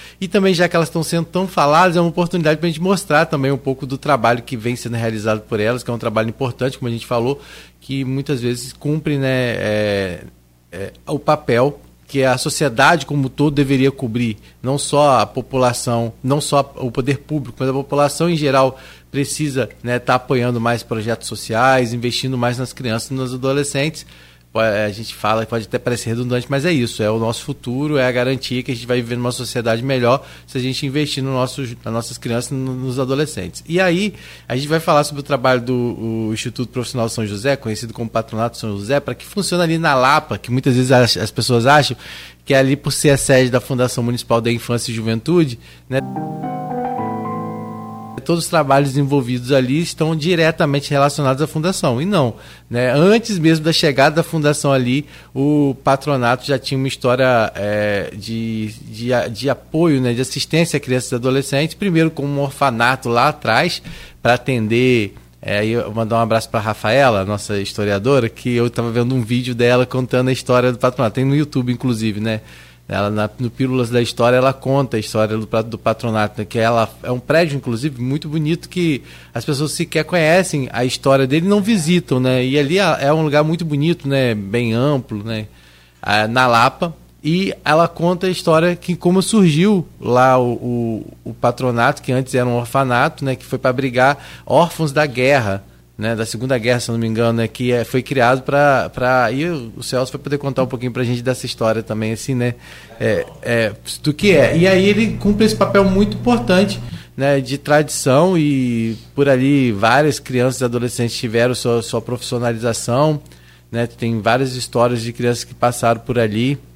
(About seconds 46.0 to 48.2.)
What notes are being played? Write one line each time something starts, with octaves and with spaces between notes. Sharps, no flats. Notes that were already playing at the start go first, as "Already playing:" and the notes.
Already playing: C3 G3 G5
D#3 G5
C4 F#5
B3 G5
F#5
G5
A2 B5
E3 C6